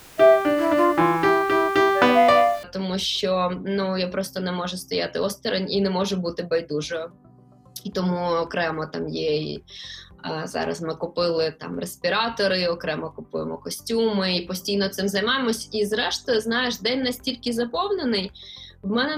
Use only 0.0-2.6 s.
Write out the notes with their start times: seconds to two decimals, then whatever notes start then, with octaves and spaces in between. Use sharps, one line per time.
0.19 G4 E5
0.45 D4
0.59 E4
0.71 D4
0.77 F4
0.97 E3 F4
1.23 E4 G4
1.49 E4 G4
1.75 E4 G4
1.95 D5
2.02 B3
2.14 F5
2.28 D5
2.34 F5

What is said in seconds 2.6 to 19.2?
тому що ну я просто не можу стояти осторонь і не можу бути байдужою. І тому окремо там є і а, зараз. Ми купили там респіратори, окремо купуємо костюми і постійно цим займаємось. І, зрештою, знаєш, день настільки заповнений. В мене